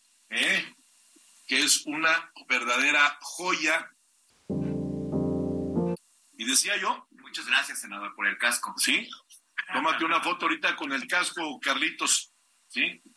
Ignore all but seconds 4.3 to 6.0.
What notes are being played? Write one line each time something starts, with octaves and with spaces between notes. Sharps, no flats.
F2 D3 G3
F2 D3 G3
F3 A#3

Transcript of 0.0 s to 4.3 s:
¿eh? Que es una verdadera joya.